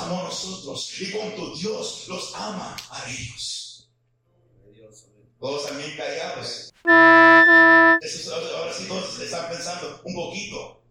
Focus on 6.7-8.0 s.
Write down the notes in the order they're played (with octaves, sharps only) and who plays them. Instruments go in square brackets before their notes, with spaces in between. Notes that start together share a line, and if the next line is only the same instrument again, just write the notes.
[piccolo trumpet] E4 [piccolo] A6
[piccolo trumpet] E4